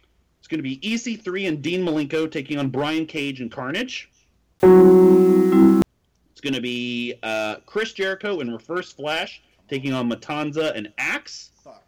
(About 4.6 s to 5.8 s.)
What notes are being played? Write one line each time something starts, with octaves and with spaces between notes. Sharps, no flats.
F#3 G3 C4 E4
G3 C4 E4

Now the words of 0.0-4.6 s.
It's going to be EC3 and Dean Malenko taking on Brian Cage and Carnage.